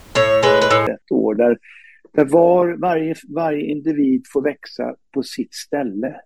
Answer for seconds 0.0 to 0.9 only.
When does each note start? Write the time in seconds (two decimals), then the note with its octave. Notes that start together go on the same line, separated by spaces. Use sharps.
0.15 A2 C#5
0.43 G#3 B4
0.62 B4
0.71 A2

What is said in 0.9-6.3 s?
ett år där, där var, varje, varje individ får växa på sitt ställe